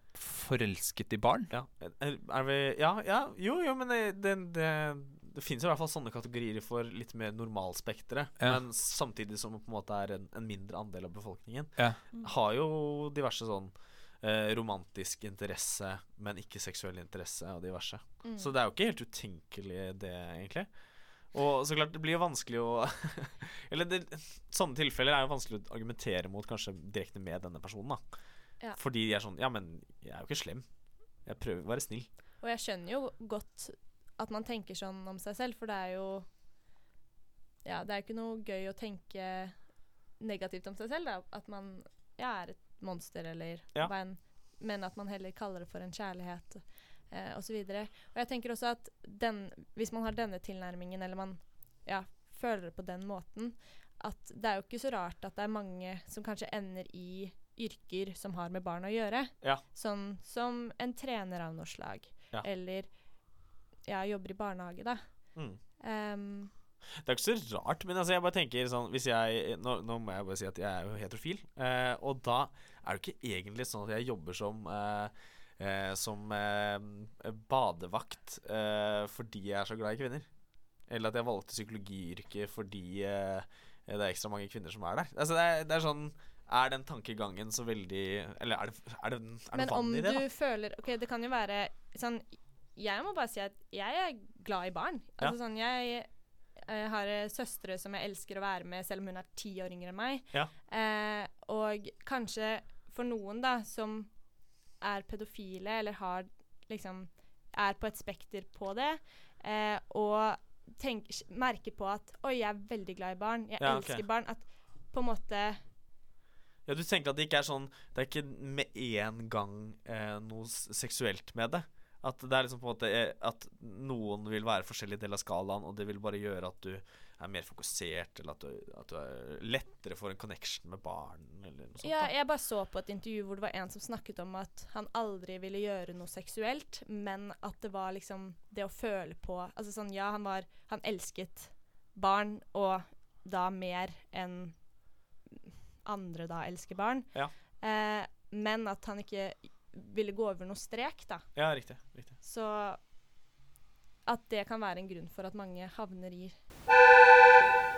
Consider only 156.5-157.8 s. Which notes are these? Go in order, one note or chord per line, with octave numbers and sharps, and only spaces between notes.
B4 G5 A5